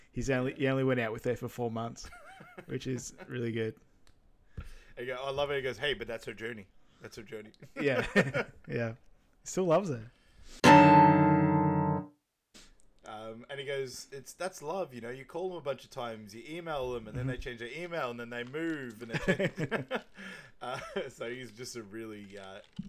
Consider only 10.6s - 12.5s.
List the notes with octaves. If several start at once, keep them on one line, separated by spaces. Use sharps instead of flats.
F#2 D3 D#3 A5